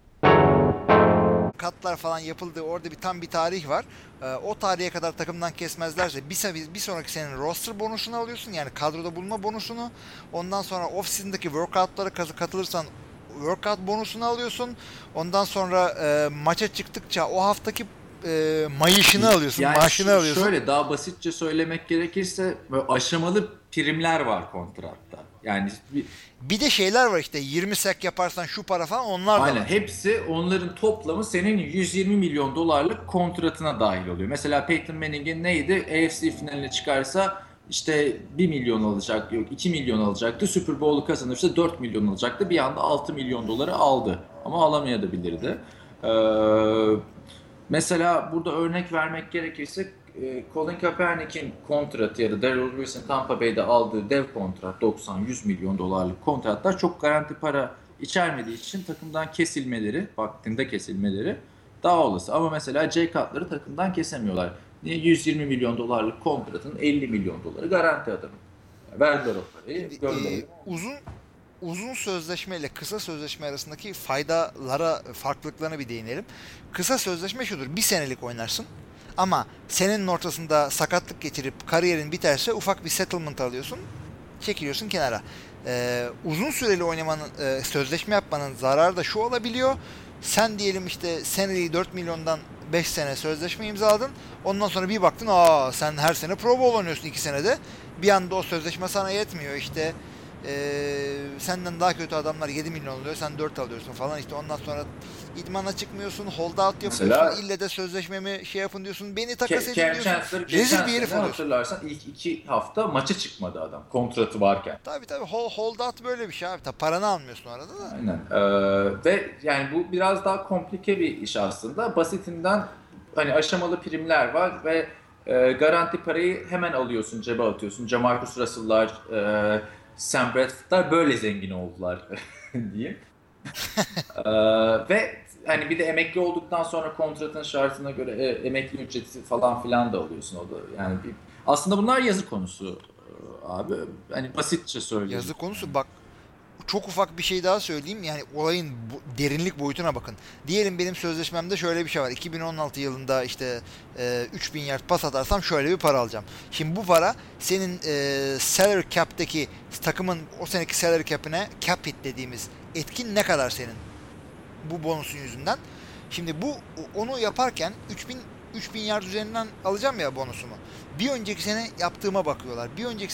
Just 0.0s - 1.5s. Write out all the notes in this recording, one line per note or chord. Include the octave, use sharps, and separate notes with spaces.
G1 E2 F#3 A4 C#5 A#5
F2 G#2 A3 C4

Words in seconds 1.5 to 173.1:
katlar falan yapıldığı orada bir tam bir tarih var. Ee, o tarihe kadar takımdan kesmezlerse bir, bir sonraki senin roster bonusunu alıyorsun. Yani kadroda bulma bonusunu. Ondan sonra off season'daki workout'lara katılırsan workout bonusunu alıyorsun. Ondan sonra e, maça çıktıkça o haftaki e, mayışını alıyorsun, yani maaşını alıyorsun. Şöyle daha basitçe söylemek gerekirse aşamalı primler var kontratta. Yani bir, bir de şeyler var işte 20 sek yaparsan şu para falan onlar da Aynen var. hepsi onların toplamı senin 120 milyon dolarlık kontratına dahil oluyor. Mesela Peyton Manning'in neydi? AFC finaline çıkarsa işte 1 milyon alacak, yok 2 milyon alacaktı. Super Bowl'u kazanırsa 4 milyon alacaktı. Bir anda 6 milyon doları aldı. Ama alamayabilirdi. Ee, mesela burada örnek vermek gerekirse e, Colin Kaepernick'in kontratı ya da Darrell Wilson Tampa Bay'de aldığı dev kontrat 90-100 milyon dolarlık kontratlar çok garanti para içermediği için takımdan kesilmeleri, vaktinde kesilmeleri daha olası. Ama mesela Jay Cutler'ı takımdan kesemiyorlar. Niye? 120 milyon dolarlık kontratın 50 milyon doları garanti adamı. Verdiler o parayı. Ee, uzun uzun sözleşme ile kısa sözleşme arasındaki faydalara, farklılıklarına bir değinelim. Kısa sözleşme şudur. Bir senelik oynarsın. Ama senenin ortasında sakatlık geçirip kariyerin biterse ufak bir settlement alıyorsun. Çekiliyorsun kenara. Ee, uzun süreli oynamanın, e, sözleşme yapmanın zararı da şu olabiliyor. Sen diyelim işte seneliği 4 milyondan 5 sene sözleşme imzaladın. Ondan sonra bir baktın aa sen her sene Pro Bowl oynuyorsun 2 senede. Bir anda o sözleşme sana yetmiyor işte e, senden daha kötü adamlar 7 milyon alıyor sen 4 alıyorsun falan işte ondan sonra idmana çıkmıyorsun hold out yapıyorsun Mesela, ille de sözleşmemi şey yapın diyorsun beni takas edin diyorsun Chancellor, rezil bir herif hatırlarsan ilk 2 hafta maça çıkmadı adam kontratı varken. Tabii tabii hold, hold out böyle bir şey abi tabii paranı almıyorsun arada da. Aynen ee, ve yani bu biraz daha komplike bir iş aslında basitinden hani aşamalı primler var ve e, garanti parayı hemen alıyorsun cebe atıyorsun Jamarcus Russell'lar e, Sam Bradford'lar böyle zengin oldular diyeyim. ee, ve hani bir de emekli olduktan sonra kontratın şartına göre e, emekli ücreti falan filan da alıyorsun o da. Yani bir, aslında bunlar yazı konusu e, abi. Hani basitçe söyleyeyim. Yazı konusu bak çok ufak bir şey daha söyleyeyim. Yani olayın bu, derinlik boyutuna bakın. Diyelim benim sözleşmemde şöyle bir şey var. 2016 yılında işte e, 3000 yard pas atarsam şöyle bir para alacağım. Şimdi bu para senin e, salary cap'teki takımın o seneki salary cap'ine cap hit dediğimiz etkin ne kadar senin? Bu bonusun yüzünden. Şimdi bu onu yaparken 3000 3000 yard üzerinden alacağım ya bonusumu bir önceki sene yaptığıma bakıyorlar. Bir önceki